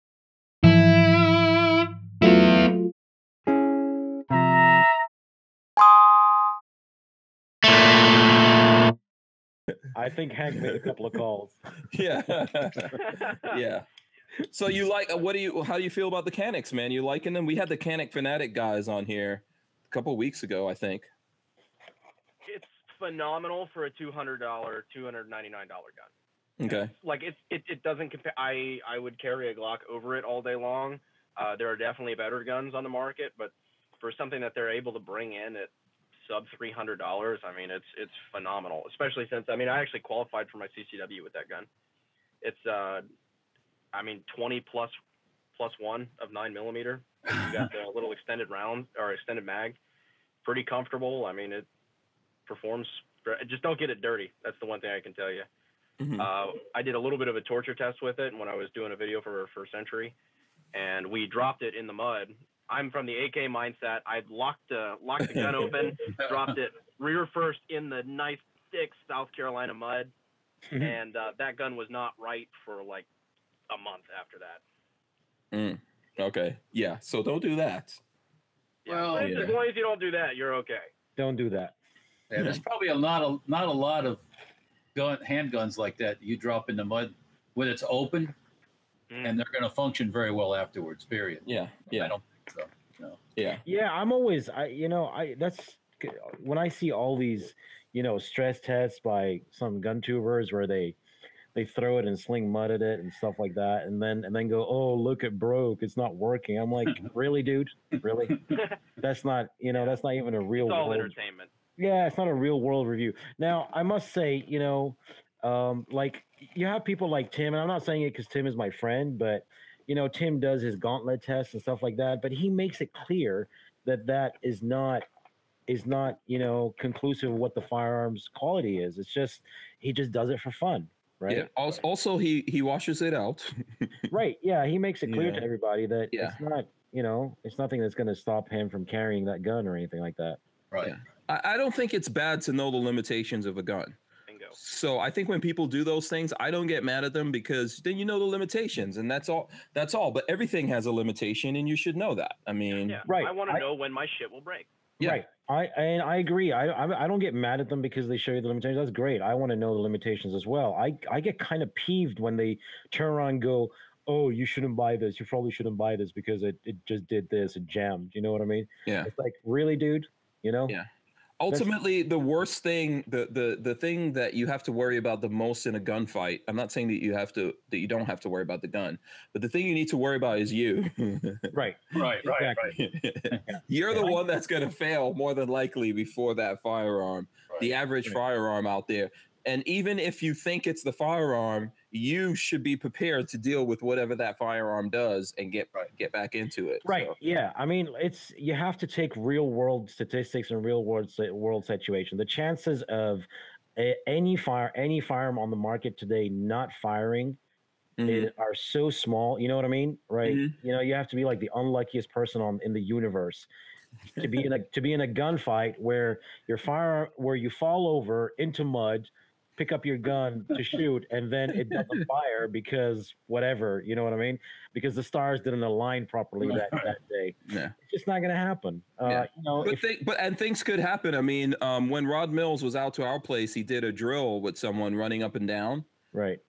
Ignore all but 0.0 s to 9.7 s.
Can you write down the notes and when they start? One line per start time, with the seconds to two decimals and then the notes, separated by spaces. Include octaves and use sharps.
0.64 G#2 E3 F3 E4
2.22 F#3 A3 B3 E4 F4
3.47 C#4 E4 G#4
4.30 C3 F3 E5 A#5
5.77 G#5 C6 D#6
7.64 A#2 A3